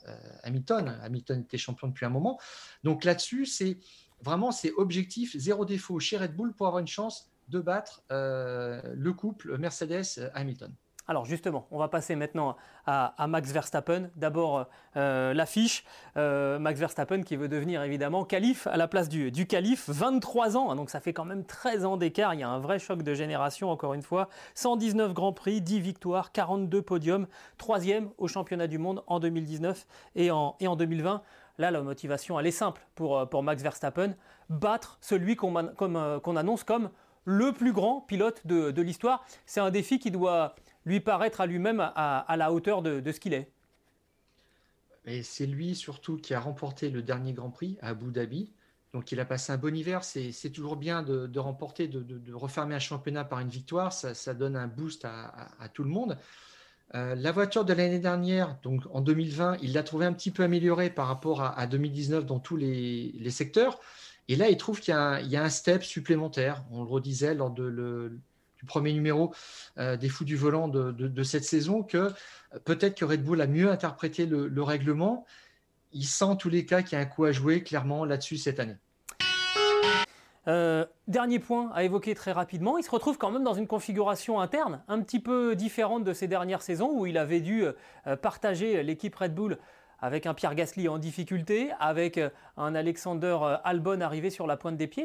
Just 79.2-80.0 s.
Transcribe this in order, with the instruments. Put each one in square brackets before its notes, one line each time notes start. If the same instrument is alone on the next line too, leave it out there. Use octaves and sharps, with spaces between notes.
[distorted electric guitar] F#4
[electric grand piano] G#4 E6 F#6
[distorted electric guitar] F#3 G3 [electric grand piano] A#5 F#6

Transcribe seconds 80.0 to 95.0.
Euh, dernier point à évoquer très rapidement, il se retrouve quand même dans une configuration interne un petit peu différente de ces dernières saisons où il avait dû partager l'équipe Red Bull avec un Pierre Gasly en difficulté, avec un Alexander Albon arrivé sur la pointe des pieds.